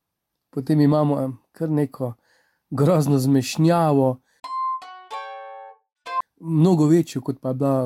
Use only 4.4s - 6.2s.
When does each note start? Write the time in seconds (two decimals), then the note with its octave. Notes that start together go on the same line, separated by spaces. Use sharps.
4.44 C6
4.82 F#4
5.11 A4 C#5 G5
6.06 F4 C5 C6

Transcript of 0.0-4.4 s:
potem imamo kar neko grozno zmešnjavo,